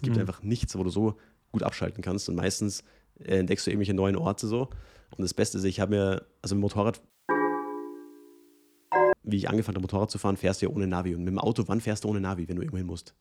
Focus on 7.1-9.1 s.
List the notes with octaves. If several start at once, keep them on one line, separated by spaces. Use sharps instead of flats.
D4 F4 G#4
F#4 D5 F#5 A#5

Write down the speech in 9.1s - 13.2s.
wie ich angefangen habe, Motorrad zu fahren, fährst du ja ohne Navi. Und mit dem Auto, wann fährst du ohne Navi, wenn du irgendwo hin musst?